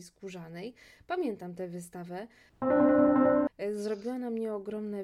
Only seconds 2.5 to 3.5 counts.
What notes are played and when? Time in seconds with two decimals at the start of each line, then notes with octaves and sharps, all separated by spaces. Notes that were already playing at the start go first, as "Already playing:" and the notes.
2.62 C4
2.70 D4
2.80 C4
2.89 D4
2.98 C4
3.06 D4
3.16 C4
3.25 D4